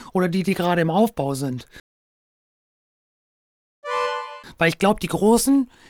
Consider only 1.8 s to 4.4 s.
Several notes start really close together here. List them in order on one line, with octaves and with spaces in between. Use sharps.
D5 B4 C6 A5